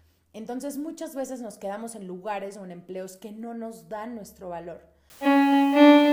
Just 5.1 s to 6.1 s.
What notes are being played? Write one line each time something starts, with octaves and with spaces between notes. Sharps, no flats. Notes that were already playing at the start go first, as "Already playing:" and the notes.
C#4
D4